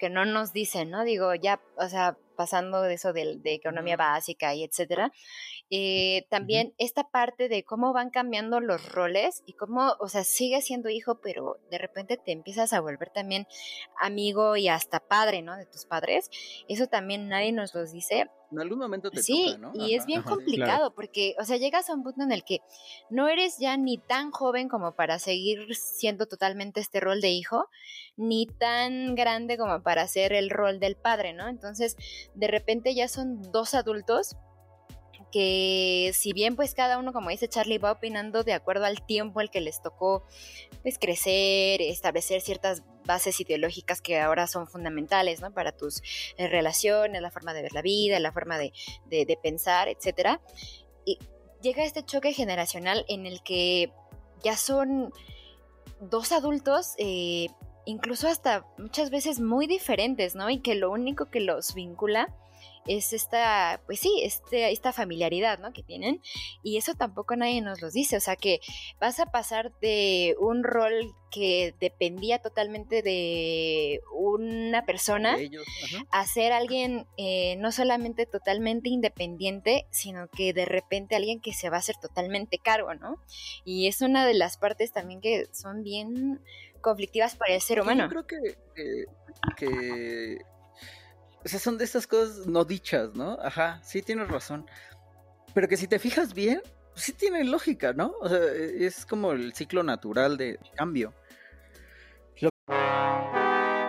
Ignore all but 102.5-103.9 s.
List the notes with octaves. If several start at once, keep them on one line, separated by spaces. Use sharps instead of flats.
G#2 C#3
G#3 B3 D#4 G4